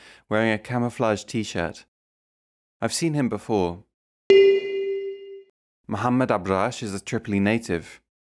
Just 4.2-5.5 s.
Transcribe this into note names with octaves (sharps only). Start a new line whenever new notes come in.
G4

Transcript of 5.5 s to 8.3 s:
Mohammed Abrash is a Tripoli native.